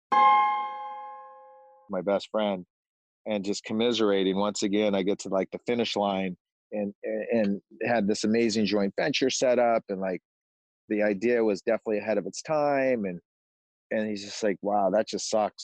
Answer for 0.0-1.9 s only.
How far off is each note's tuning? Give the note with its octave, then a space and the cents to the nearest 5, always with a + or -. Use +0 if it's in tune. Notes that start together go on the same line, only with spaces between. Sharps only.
C5 +0 G#5 +10 C6 +30